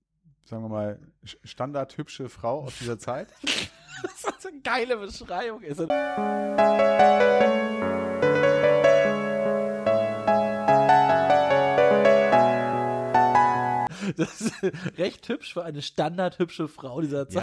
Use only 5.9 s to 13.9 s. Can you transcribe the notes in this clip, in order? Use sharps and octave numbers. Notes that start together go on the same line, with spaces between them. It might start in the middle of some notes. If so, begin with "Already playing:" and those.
Already playing: C#4 D5 F#5
G#3
G#3 E5 G#5
C#5 E5
G#3 D5 F#5
B4 D5
A3 C#5
F#2
D3 B4
B4
C#5
D3 B4 D5
C#5 E5
G#3
G#3
A2 C#5 E5
G#3 E5 G#5
C#3 E5 G#5
F#5 A5
F#2 E5 G#5
D5 F#5
C#3 C#5
B4 D5
G#3
C#5 E5
B2 E5 G#5
B2
B2 F#5 A5
G#5 B5
B2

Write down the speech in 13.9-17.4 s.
Das ist recht hübsch für eine standard hübsche Frau dieser Zeit.